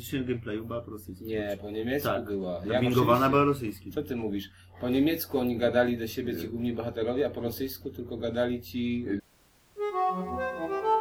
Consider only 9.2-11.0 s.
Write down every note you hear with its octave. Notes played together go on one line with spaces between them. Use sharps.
G#4
F#4
F#3
E2
C5
E3
G4
A4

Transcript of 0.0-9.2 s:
gameplayu była po rosyjsku. Nie, po niemiecku Tak. była. Dubbingowana oczywiście- była rosyjski. Co ty mówisz? Po niemiecku oni gadali do siebie ci główni bohaterowie, a po rosyjsku tylko gadali ci...